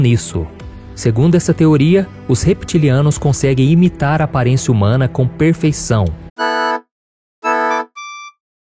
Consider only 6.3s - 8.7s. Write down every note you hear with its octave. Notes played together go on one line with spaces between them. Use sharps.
B3 E4 A4 F#6
B3 E4 A4 E6
D6
D6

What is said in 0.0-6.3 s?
nisso. Segundo essa teoria, os reptilianos conseguem imitar a aparência humana com perfeição,